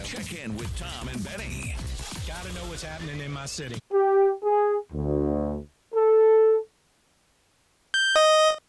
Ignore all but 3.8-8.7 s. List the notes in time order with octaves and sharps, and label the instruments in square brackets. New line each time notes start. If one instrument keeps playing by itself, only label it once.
[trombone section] G4
G#4
D2
A4
[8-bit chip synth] G6
D#5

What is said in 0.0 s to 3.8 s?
Check in with Tom and Benny. Gotta know what's happening in my city.